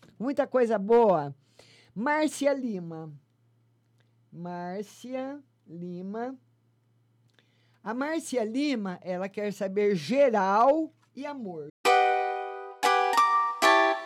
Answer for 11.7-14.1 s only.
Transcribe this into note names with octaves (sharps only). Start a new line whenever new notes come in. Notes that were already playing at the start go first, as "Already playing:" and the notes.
G4 B4 D#5 F#5
G4 B4 F#5 G#5
A#5 D6
E4 G4 C#5 A5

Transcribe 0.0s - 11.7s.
Muita coisa boa. Márcia Lima. Márcia Lima. A Márcia Lima, ela quer saber geral e amor.